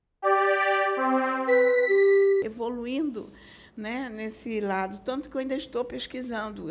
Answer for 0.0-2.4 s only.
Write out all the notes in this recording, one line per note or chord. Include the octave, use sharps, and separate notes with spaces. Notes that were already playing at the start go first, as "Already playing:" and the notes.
G4 D5
C4
B4 B6
G4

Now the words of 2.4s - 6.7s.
evoluindo né, nesse lado. Tanto que eu ainda estou pesquisando.